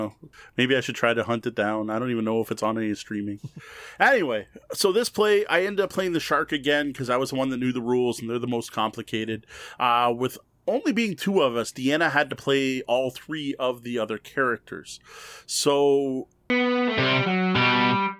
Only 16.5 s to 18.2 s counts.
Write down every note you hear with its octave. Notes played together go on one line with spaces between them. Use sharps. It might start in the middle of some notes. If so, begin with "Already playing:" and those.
Already playing: B3
A3
C3 G3
F#3
B2 G3